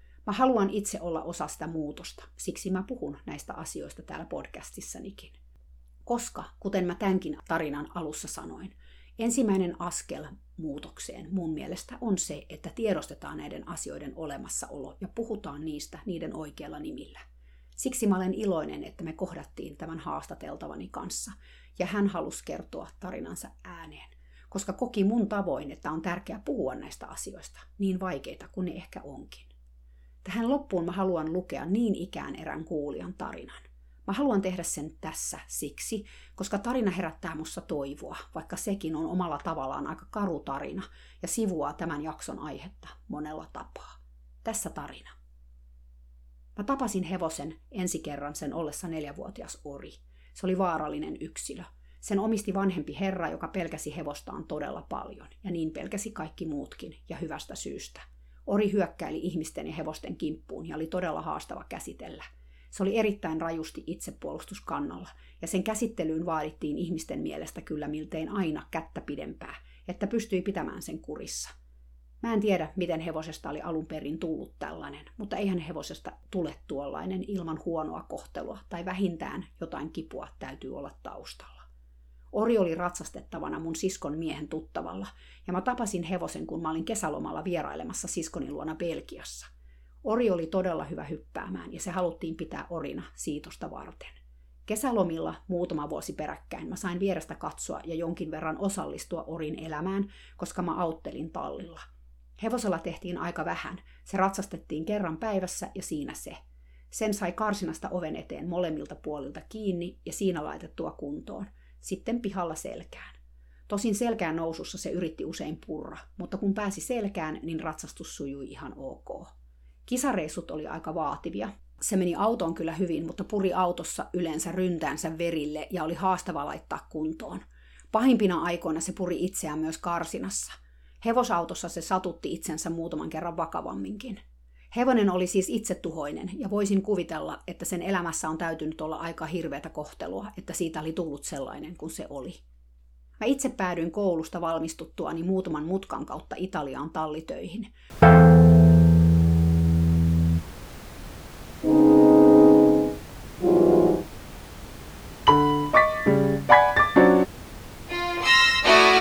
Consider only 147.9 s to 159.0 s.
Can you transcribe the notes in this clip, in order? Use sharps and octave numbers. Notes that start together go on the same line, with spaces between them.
E2 E3 A4 C5 F5 G5
C#3 G#3 B3 C4 D#4
E2 G#2 E3 F#3 G3 F4
D3 B5 F#7
D#5 C#6 D6 A6 B6
C#3 G3
D5 F#5 G#5 B5 G#6 B6
D6 A6
F#3 C#4 D4 F4 F#4 C5
F4
C6 E6 F6 A#6
A3 E4 F#4 D5 D#6 F6